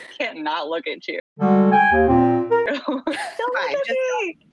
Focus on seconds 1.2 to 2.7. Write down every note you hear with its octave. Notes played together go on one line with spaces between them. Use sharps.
D3 G3 G#3 F#4 A4
G5 G#5
D#2
A#2 C4
A#4